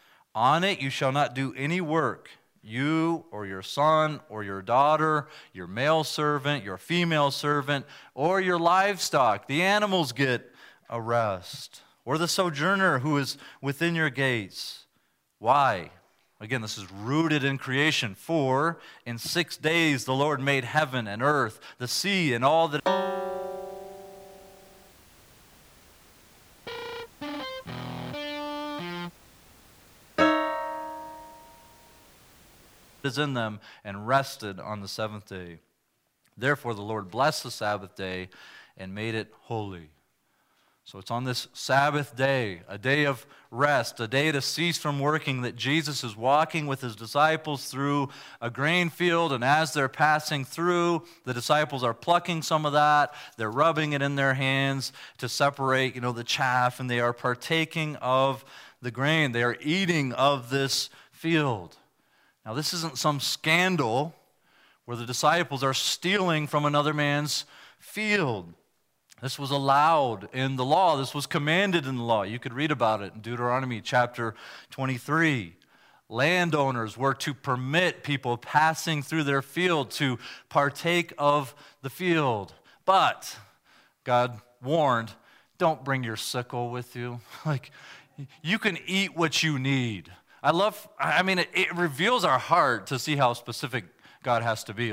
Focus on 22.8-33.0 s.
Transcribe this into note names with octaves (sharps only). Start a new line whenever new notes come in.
F#3 G3
A#4 B4
C#4 D4
C5
E2 B2
D4
F3
D#4 C#5 E5